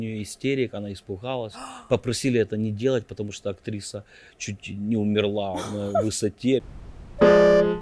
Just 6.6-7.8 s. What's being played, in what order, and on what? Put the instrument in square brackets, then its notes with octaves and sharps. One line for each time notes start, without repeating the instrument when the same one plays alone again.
[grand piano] F3 G#3 [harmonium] D5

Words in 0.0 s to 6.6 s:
нее истерик, она испугалась. Попросили это не делать, потому что актриса чуть не умерла на высоте